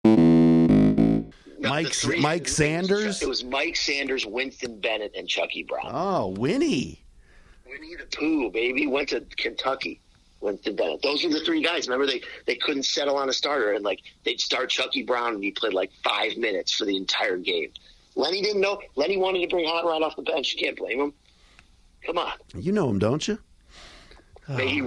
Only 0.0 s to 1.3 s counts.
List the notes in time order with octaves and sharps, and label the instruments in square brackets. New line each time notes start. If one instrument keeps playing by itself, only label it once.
[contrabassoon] A2
E2
G#1
A1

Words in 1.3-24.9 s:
No, Mike three- Mike was- uh, Sanders. It was Mike Sanders, Winston Bennett, and Chucky Brown. Oh, Winnie. Winnie the Pooh, baby, went to Kentucky. Winston Bennett. Those were the three guys. Remember, they they couldn't settle on a starter, and like they'd start Chucky Brown, and he played like five minutes for the entire game. Lenny didn't know. Lenny wanted to bring Hot Rod off the bench. You can't blame him. Come on. You know him, don't you? May he ah.